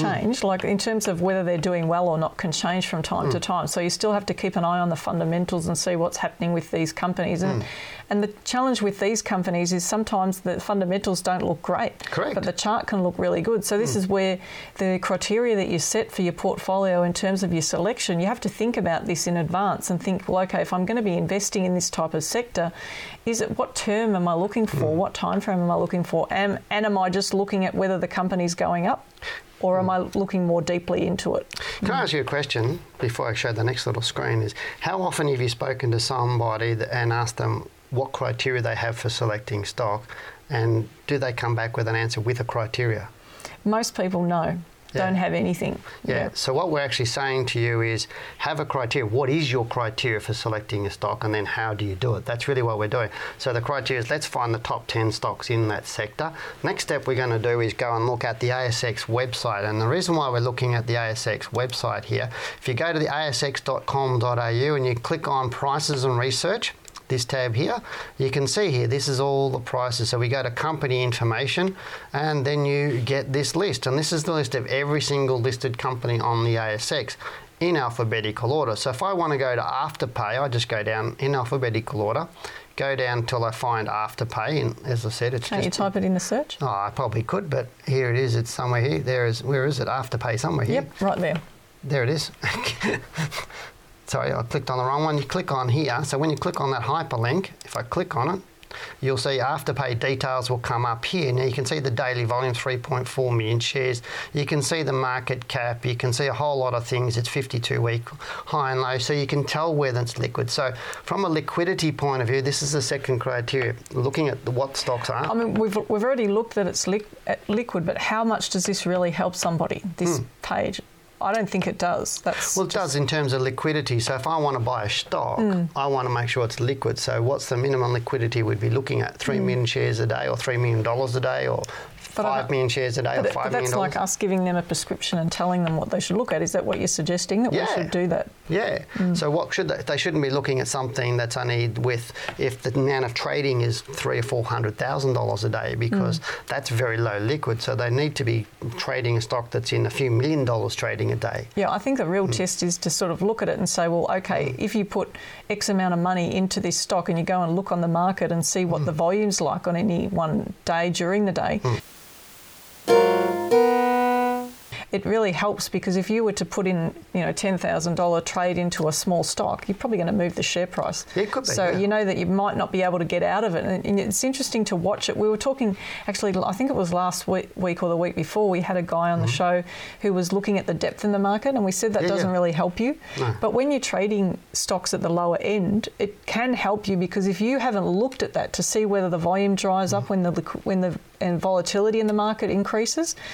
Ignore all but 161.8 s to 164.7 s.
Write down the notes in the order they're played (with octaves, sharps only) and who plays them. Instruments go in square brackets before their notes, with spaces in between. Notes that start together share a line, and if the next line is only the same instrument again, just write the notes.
[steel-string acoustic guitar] G#2 F4 A#4 [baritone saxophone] F#3
[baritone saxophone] B3 [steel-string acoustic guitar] A#4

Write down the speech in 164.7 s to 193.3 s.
it really helps because if you were to put in, you know, ten thousand dollar trade into a small stock, you're probably going to move the share price. Yeah, it could be, So yeah. you know that you might not be able to get out of it, and, and it's interesting to watch it. We were talking, actually, I think it was last week, week or the week before, we had a guy on the show who was looking at the depth in the market, and we said that Mm-hmm. Yeah, doesn't really help you. No. But when you're trading stocks at the lower end, it can help you because if you haven't looked at that to see whether the volume dries up when the when the and volatility in the market increases,